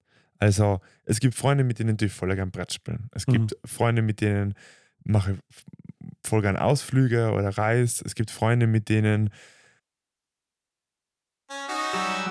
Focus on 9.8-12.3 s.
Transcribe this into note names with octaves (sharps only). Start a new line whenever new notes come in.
C#4
C#4 D#4 F#4
F#3 G3 E6